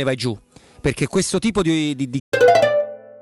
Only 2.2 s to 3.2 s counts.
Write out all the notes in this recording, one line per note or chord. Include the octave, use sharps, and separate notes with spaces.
C5
B4
F5
E5
D5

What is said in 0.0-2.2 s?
ne vai giù. Perché questo tipo di, di, di